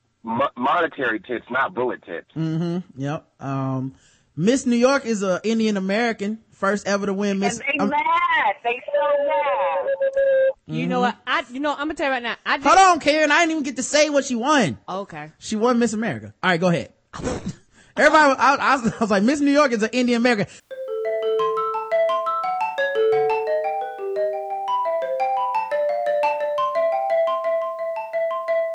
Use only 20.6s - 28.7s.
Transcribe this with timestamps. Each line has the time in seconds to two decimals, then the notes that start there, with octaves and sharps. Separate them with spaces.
20.71 C5
20.88 A4
21.05 E5
21.22 A4
21.39 C6
21.57 E6
21.74 A5
21.92 E5
22.09 C6
22.26 E6
22.44 F#5
22.61 A5
22.78 C#5
22.95 A4
23.12 F#5
23.30 A5
23.47 D#5
23.64 G5
23.81 B4
23.99 G4
24.16 D#5
24.33 G5
24.50 G5
24.68 B5
24.85 E5
25.02 C5
25.20 G5
25.37 B5
25.55 A5
25.71 D5
25.89 F5
26.06 D5
26.23 A5
26.41 D5
26.58 C6
26.75 E5
26.92 G5
27.10 E5
27.27 C6
27.44 E5
27.62 C6
27.79 E5
27.96 A5
28.13 E5
28.31 C6
28.48 E5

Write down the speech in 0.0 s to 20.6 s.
mo- monetary tips, not bullet tips. Mm-hmm. Yep. Um, Miss New York is a Indian American first ever to win Miss. And they um, mad. They so mad. You know what? I you know I'm gonna tell you right now. I did, hold on, Karen. I didn't even get to say what she won. Okay. She won Miss America. All right, go ahead. Everybody, I, I, was, I was like, Miss New York is an Indian American.